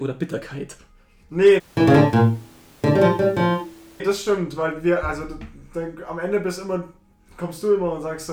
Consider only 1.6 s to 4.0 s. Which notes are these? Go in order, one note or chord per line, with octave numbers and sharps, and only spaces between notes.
E3
C#3
D3
A#2
D3
G3
F3
G3
F3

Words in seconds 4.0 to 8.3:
das stimmt, weil wir, also dann, am Ende bist immer, kommst du immer und sagst so,